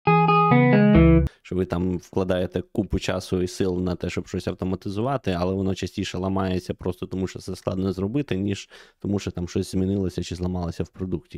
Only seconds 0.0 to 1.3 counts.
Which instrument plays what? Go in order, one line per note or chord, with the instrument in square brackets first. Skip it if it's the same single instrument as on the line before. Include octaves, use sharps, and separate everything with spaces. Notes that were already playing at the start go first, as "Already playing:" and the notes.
[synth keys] E3 [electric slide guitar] G#4
[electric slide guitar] G#4
[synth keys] C#3 [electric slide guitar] B3
[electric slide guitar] G#3
[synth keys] C#2 [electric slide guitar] E3